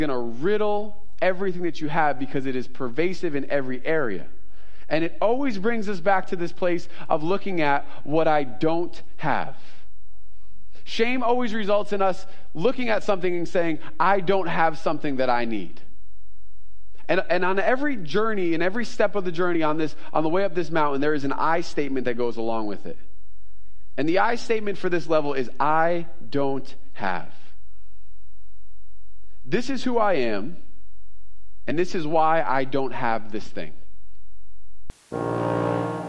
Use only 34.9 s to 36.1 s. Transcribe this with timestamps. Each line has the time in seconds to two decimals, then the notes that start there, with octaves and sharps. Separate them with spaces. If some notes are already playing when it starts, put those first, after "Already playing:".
35.12 A#1 D#3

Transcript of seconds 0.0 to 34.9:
going to riddle everything that you have because it is pervasive in every area. And it always brings us back to this place of looking at what I don't have. Shame always results in us looking at something and saying, I don't have something that I need. And, and on every journey and every step of the journey on this, on the way up this mountain, there is an I statement that goes along with it. And the I statement for this level is I don't have. This is who I am, and this is why I don't have this thing.